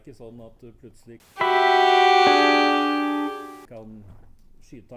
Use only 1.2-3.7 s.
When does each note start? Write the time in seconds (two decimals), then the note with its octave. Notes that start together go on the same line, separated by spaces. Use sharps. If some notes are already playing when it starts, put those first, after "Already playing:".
1.41 F#4 G4 E5 B5
2.27 D4 G#4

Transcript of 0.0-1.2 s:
ikke sånn at du plutselig